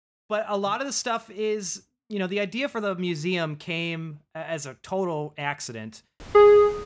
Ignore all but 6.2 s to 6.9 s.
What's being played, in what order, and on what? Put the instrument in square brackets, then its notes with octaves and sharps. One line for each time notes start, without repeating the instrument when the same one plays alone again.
[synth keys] G#4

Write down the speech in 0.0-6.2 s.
but a lot of the stuff is, you know, the idea for the museum came as a total accident.